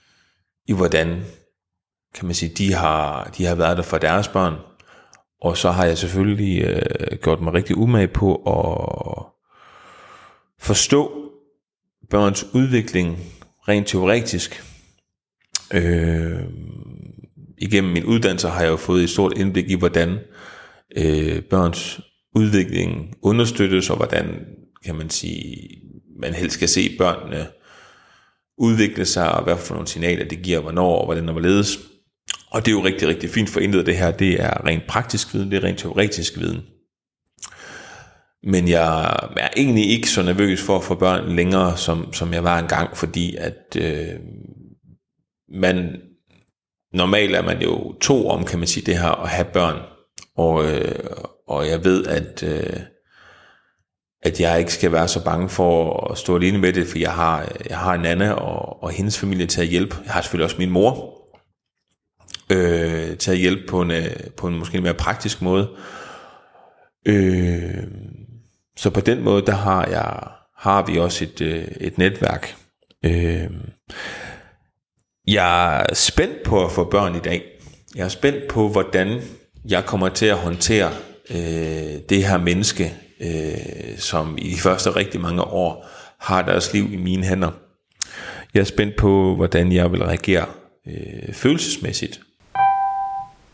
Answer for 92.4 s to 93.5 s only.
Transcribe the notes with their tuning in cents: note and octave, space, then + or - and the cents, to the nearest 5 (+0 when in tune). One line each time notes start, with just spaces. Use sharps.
G5 +0 B5 +15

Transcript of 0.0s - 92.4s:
i hvordan kan man sige, de har, de har været der for deres børn. Og så har jeg selvfølgelig øh, gjort mig rigtig umage på at forstå børns udvikling rent teoretisk. Øh, igennem min uddannelse har jeg jo fået et stort indblik i, hvordan øh, børns udvikling understøttes, og hvordan, kan man sige, man helst skal se børnene udvikle sig, og hvad for nogle signaler det giver, hvornår og hvordan der var ledes. Og det er jo rigtig, rigtig fint for intet det her. Det er rent praktisk viden, det er rent teoretisk viden. Men jeg er egentlig ikke så nervøs for at få børn længere, som, som jeg var engang, fordi at øh, man, normalt er man jo to om, kan man sige, det her at have børn. Og, øh, og jeg ved, at, øh, at jeg ikke skal være så bange for at stå alene med det, for jeg har, jeg har Nana og, og hendes familie til at hjælpe. Jeg har selvfølgelig også min mor øh, til at hjælpe på en, øh, på en måske mere praktisk måde. Øh, så på den måde, der har, jeg, har vi også et, øh, et netværk. Øh, jeg er spændt på at få børn i dag. Jeg er spændt på, hvordan jeg kommer til at håndtere øh, det her menneske, øh, som i de første rigtig mange år har deres liv i mine hænder. Jeg er spændt på, hvordan jeg vil reagere øh, følelsesmæssigt